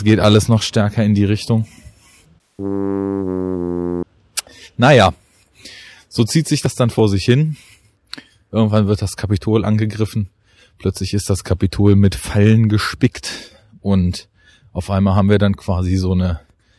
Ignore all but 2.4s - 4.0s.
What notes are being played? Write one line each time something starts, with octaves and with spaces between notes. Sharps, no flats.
G2
F#2
F2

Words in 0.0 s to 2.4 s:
geht alles noch stärker in die Richtung.